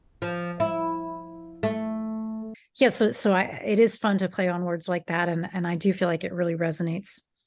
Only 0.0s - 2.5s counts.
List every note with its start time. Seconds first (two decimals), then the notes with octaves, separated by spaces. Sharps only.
0.22 F3
0.60 E4
1.63 A3